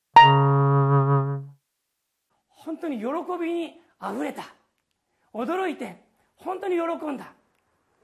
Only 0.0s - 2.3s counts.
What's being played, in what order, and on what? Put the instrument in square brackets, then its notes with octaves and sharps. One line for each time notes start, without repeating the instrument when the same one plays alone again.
[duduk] C#3 [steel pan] A#5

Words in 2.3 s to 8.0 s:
本当に喜びにあふれた。驚いて本当に喜んだ、